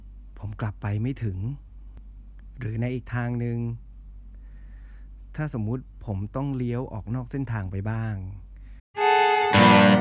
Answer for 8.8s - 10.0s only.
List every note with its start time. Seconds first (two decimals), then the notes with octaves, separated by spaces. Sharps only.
8.98 G#4 A4 F#5
9.54 G2 A#2 F3 F#5